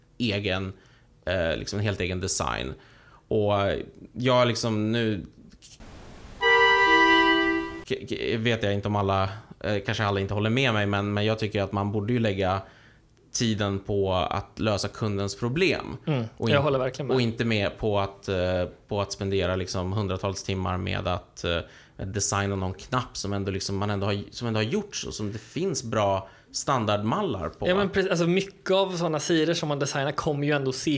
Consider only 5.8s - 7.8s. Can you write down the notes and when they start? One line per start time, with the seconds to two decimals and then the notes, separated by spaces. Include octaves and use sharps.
6.42 G4 A#4 B5
6.86 E4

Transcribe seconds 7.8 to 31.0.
vet jag inte om alla, eh, kanske alla inte håller med mig, men, men jag tycker att man borde ju lägga tiden på att lösa kundens problem. Mm, Och in- med. Och inte med på att, eh, på att spendera liksom hundratals timmar med att eh, designa någon knapp som ändå, liksom man ändå, har, som ändå har gjorts och som det finns bra standardmallar på. Ja, men precis, alltså mycket av sådana sidor som man designar kommer ju ändå se